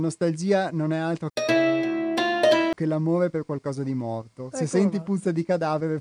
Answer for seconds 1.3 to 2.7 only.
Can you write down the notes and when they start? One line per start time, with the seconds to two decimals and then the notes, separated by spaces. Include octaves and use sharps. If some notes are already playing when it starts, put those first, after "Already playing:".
1.37 D#5
1.49 C#3 E4 E5
1.83 D2
2.17 D2 F4 F5
2.43 D#5
2.51 E4 E5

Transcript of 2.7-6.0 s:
che l'amore per qualcosa di morto. Se Eccola senti là. puzza di cadavere,